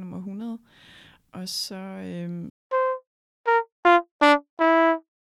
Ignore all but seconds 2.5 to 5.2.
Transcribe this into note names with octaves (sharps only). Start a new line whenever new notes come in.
C5
A#4
F4
D4
E4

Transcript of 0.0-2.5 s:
nummer 100. Og så øh,